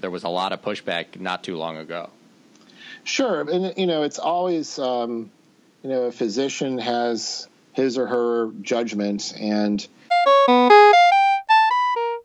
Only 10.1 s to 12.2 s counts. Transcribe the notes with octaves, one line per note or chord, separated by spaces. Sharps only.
F5
C#5
B3
G#4
F5
G5
A5
B5
A#4